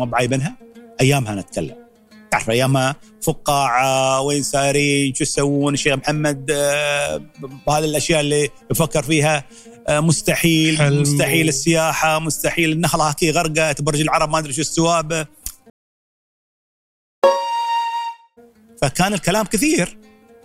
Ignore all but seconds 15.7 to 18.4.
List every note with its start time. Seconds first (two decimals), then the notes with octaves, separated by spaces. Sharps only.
17.24 C#5 A#5